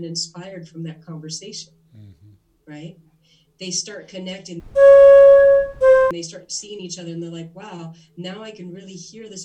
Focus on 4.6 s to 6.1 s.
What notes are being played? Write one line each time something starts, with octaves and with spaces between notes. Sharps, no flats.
C#5
C5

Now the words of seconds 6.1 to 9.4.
They start seeing each other and they're like wow now i can really hear this